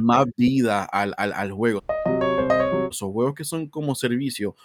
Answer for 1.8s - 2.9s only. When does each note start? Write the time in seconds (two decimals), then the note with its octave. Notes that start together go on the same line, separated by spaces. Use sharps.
1.89 D#5
2.06 C3 F#3 D#5
2.21 C#5
2.38 C2 C5
2.50 D#5
2.60 C#5
2.71 C3 F#3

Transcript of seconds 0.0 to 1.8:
más vida al, al, al juego.